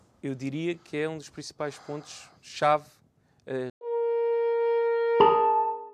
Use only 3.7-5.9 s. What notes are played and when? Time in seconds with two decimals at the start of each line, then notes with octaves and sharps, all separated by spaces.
3.83 A#4
5.20 G#4 A5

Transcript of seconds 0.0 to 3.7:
eu diria que é um dos principais pontos-chave uh,